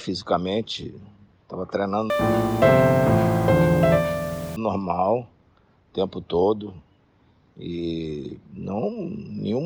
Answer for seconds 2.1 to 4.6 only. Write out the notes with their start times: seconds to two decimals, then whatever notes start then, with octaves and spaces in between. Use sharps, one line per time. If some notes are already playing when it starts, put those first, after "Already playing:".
Already playing: D5
2.19 A#1 A2 F3
2.62 G1 F2 C3 C5 E5
3.06 A1 A2 F3
3.48 E1 E2 D3 F3 C5
3.83 E5
3.92 D5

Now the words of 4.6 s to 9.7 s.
normal o tempo todo e não nenhum